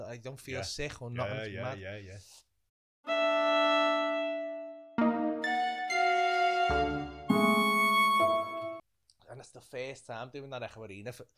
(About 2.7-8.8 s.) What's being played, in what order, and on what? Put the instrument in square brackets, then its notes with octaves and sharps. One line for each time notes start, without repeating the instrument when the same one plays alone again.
[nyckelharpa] D4 E5
[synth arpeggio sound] A#3 D#4
[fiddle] F#5 [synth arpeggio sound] A6
[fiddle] F#4 F5 [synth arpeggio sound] C7
[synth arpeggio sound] C#2 D3
[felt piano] G#3 A3 [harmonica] C#6
[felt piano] E4 E5